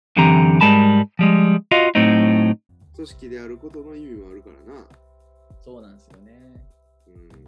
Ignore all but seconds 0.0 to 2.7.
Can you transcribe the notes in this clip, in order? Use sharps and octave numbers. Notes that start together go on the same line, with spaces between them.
F#2 D3 E3 C4 G4 A#5
G#2 G3 G#3 A#4 A5 B5
F3 G3 G#3
F4 F#4 D#5 F5
A2 F#3 A3 C4 D#4